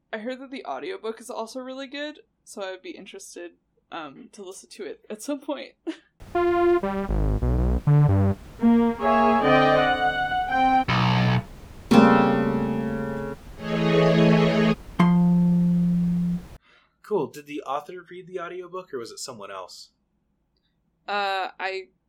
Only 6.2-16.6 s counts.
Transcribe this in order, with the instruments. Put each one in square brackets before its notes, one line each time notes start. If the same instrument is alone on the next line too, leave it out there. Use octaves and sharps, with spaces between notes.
[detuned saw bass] F4
G3
G#1
B1
B1
D3
G2
[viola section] A#3
A#3 G#4 C#5 E5 G#5
D3 C4 D5 D#5 G5
F#5
C4 G5
[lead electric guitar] B1
[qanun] C#3 C4 [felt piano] G3 A#3 [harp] A3
[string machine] E3 A3 G#4 C#5 D#5
[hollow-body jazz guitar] F3 C6